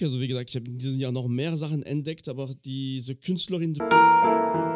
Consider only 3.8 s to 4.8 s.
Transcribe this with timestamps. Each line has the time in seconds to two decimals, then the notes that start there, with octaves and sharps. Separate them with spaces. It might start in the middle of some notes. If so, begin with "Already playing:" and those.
Already playing: A#3 E4 A4
3.91 E3 A#4
4.23 A#3 E4 A4
4.54 E3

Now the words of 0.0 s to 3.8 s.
Also wie gesagt, ich habe in diesem Jahr noch mehr Sachen entdeckt, aber diese Künstlerin